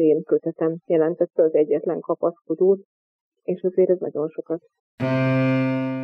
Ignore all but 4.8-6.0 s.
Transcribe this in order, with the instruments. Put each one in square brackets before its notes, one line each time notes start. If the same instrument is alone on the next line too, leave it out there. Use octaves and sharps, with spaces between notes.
[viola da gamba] C3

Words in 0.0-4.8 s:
én kötetem jelentette az egyetlen kapaszkodót, és azért ez nagyon sokat